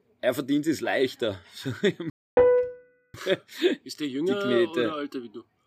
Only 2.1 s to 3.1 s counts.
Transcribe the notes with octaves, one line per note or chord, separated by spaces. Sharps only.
B4